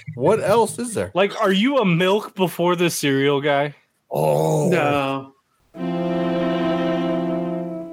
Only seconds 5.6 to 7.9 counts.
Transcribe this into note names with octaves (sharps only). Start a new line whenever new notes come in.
F3 C4 E4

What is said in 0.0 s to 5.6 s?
What else is there? like, are you a milk before the cereal guy? Oh no,